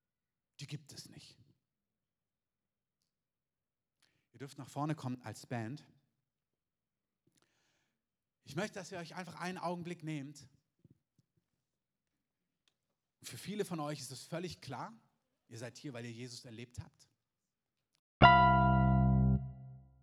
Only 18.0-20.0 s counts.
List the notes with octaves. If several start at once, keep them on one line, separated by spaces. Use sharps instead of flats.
C2 F5 B5